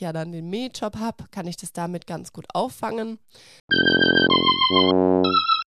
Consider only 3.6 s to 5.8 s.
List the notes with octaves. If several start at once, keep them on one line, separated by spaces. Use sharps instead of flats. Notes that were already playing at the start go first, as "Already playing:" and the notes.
F1 G6
C6
F#2
E6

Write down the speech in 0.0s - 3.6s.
ja dann den Minijob habe, kann ich das damit ganz gut auffangen.